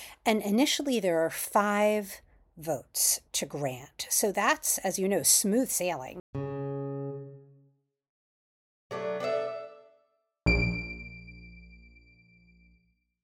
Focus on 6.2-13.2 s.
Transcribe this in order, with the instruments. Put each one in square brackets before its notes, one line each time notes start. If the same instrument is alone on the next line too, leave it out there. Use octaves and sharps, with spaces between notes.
[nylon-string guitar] C#3
[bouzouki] F#3 A3 D4
D4 A4 D5 E5
[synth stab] A#1 D7